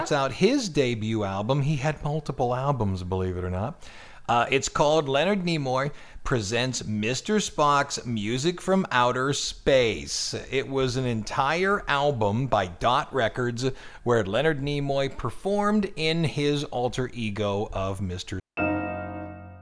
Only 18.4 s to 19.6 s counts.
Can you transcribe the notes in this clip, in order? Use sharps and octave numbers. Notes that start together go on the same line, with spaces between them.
F#1 D#4 F6 E7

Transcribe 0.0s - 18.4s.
puts out his debut album. He had multiple albums, believe it or not. Uh, it's called Leonard Nimoy Presents Mr. Spock's Music from Outer Space. It was an entire album by Dot Records where Leonard Nimoy performed in his alter ego of Mr.